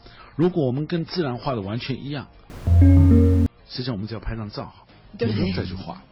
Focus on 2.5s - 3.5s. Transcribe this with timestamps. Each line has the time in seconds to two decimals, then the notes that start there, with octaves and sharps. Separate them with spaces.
2.67 F2
2.82 C#4
2.97 D#3
3.11 A#3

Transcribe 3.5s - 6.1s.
实际上我们只要拍张照好，对不用再去画。